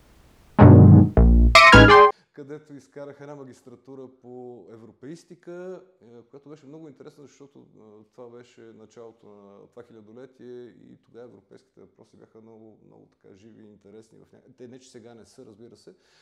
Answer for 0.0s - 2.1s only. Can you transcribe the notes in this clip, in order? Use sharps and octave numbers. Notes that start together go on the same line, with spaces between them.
G2 B2 D3 D#3 F#3 G#3
A#1
E5 C6 D6 A#6 C#7 D#7
A1 G#3 D#4 B4 F6 G#6
G#4 D5 G5 C6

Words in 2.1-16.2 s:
където изкарах една магистратура по европеистика, е, която беше много интересна, защото е, това беше началото на това хилядолетие и тогава европейските въпроси бяха много, много така живи и интересни. В ня... Те не, че сега не са, разбира се,